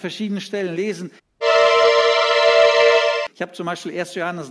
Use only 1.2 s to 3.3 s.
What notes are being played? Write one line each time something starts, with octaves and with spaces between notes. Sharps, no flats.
A#4 D5 E5 C6 E6